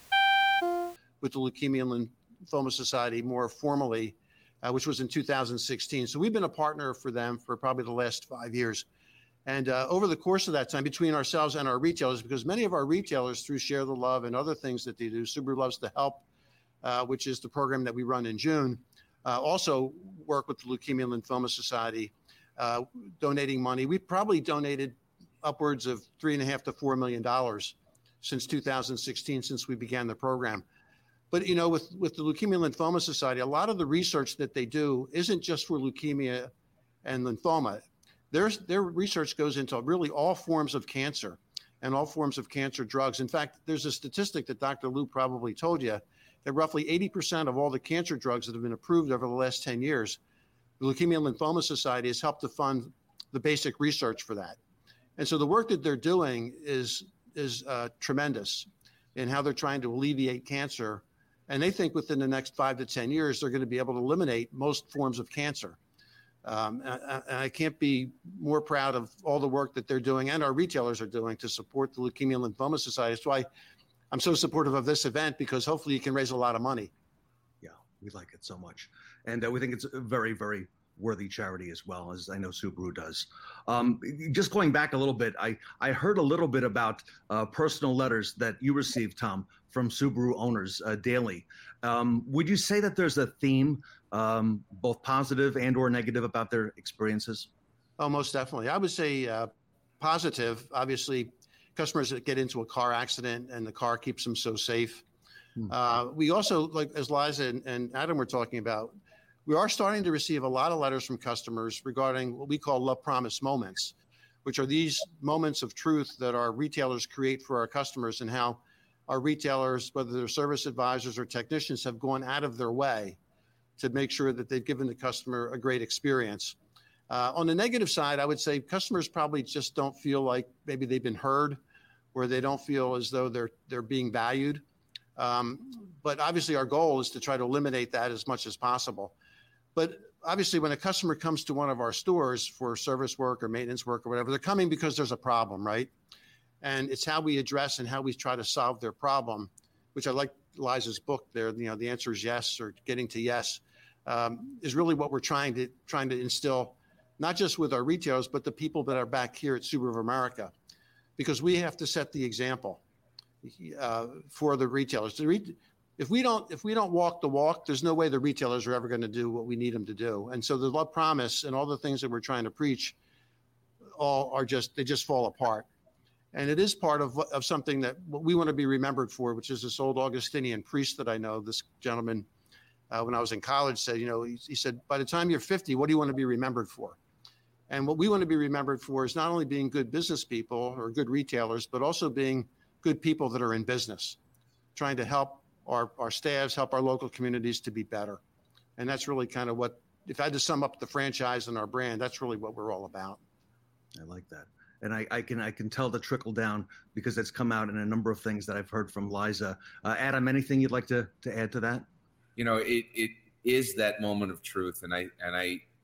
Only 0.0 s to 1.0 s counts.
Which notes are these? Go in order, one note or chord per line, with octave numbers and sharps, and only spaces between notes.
G5
F4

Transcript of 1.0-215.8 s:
with the Leukemia and Lymphoma Society more formally, uh, which was in 2016. So we've been a partner for them for probably the last five years. And uh, over the course of that time, between ourselves and our retailers, because many of our retailers, through Share the Love and other things that they do, Subaru Loves to Help, uh, which is the program that we run in June, uh, also work with the Leukemia and Lymphoma Society, uh, donating money. We've probably donated upwards of three and a half to four million dollars since 2016, since we began the program. But you know, with with the Leukemia Lymphoma Society, a lot of the research that they do isn't just for leukemia and lymphoma. Their their research goes into really all forms of cancer and all forms of cancer drugs. In fact, there's a statistic that Dr. Lou probably told you that roughly 80% of all the cancer drugs that have been approved over the last 10 years, the Leukemia and Lymphoma Society has helped to fund the basic research for that. And so the work that they're doing is is uh, tremendous in how they're trying to alleviate cancer and they think within the next five to 10 years, they're going to be able to eliminate most forms of cancer. Um, and I can't be more proud of all the work that they're doing and our retailers are doing to support the Leukemia and Lymphoma Society. That's why I'm so supportive of this event because hopefully you can raise a lot of money. Yeah, we like it so much. And uh, we think it's very, very worthy charity as well as I know Subaru does. Um, just going back a little bit, I, I heard a little bit about uh, personal letters that you received, Tom, from Subaru owners uh, daily. Um, would you say that there's a theme, um, both positive and or negative, about their experiences? Oh, most definitely. I would say uh, positive. Obviously, customers that get into a car accident and the car keeps them so safe. Hmm. Uh, we also, like as Liza and, and Adam were talking about, we are starting to receive a lot of letters from customers regarding what we call love promise moments, which are these moments of truth that our retailers create for our customers and how our retailers, whether they're service advisors or technicians, have gone out of their way to make sure that they've given the customer a great experience. Uh, on the negative side, I would say customers probably just don't feel like maybe they've been heard, or they don't feel as though they're they're being valued. Um, but obviously, our goal is to try to eliminate that as much as possible. But obviously, when a customer comes to one of our stores for service work or maintenance work or whatever, they're coming because there's a problem, right? And it's how we address and how we try to solve their problem, which I like Liza's book there. You know, the answer is yes or getting to yes um, is really what we're trying to trying to instill, not just with our retailers, but the people that are back here at Subaru of America, because we have to set the example uh, for the retailers. The re- if we don't if we don't walk the walk, there's no way the retailers are ever going to do what we need them to do. And so the love promise and all the things that we're trying to preach, all are just they just fall apart. And it is part of of something that we want to be remembered for, which is this old Augustinian priest that I know. This gentleman, uh, when I was in college, said, you know, he, he said, by the time you're 50, what do you want to be remembered for? And what we want to be remembered for is not only being good business people or good retailers, but also being good people that are in business, trying to help our, our staffs, help our local communities to be better. And that's really kind of what, if I had to sum up the franchise and our brand, that's really what we're all about. I like that. And I, I can I can tell the trickle down because it's come out in a number of things that I've heard from Liza. Uh, Adam, anything you'd like to, to add to that? You know, it, it is that moment of truth, and I and I